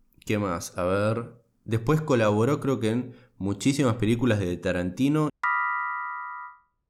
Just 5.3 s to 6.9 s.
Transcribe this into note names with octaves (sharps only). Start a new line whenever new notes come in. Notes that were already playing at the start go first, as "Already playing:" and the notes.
B5 D6 D#6 F6 A#6 B6